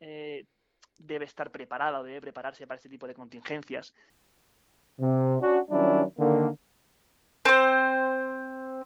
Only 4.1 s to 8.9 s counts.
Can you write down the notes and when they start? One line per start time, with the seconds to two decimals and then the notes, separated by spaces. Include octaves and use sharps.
5.00 C3
5.41 C#4 D4 F#4
5.71 D#3 F#3 G3 C#4 D4 E4
6.20 D3 D#3 A#3
7.45 C4 C5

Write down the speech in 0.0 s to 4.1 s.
Eh, debe estar preparada o debe prepararse para este tipo de contingencias,